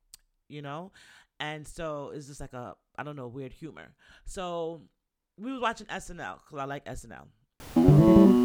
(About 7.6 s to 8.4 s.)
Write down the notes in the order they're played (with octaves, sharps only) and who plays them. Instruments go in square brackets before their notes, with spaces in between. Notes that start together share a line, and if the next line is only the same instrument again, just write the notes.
[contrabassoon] E2
F#2
[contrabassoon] G2 [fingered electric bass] D3
[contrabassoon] A2 [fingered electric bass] E3
[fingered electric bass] F#3
G3
[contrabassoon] B2